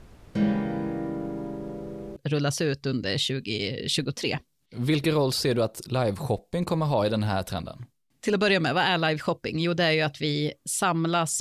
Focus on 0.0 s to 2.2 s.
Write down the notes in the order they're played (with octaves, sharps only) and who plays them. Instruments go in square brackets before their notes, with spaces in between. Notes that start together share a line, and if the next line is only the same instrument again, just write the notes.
[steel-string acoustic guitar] C#3 E3 G3 G#3 A#3 B3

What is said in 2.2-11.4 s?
rullas ut under 2023. Vilken roll ser du att live-shopping kommer ha i den här trenden? Till att börja med, vad är live shopping? Jo, det är ju att vi samlas